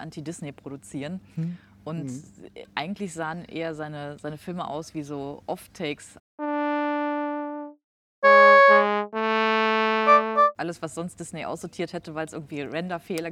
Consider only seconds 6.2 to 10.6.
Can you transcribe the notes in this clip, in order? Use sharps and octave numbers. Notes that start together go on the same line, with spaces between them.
D4
G#3 C#5
G#3
A3
D5
D5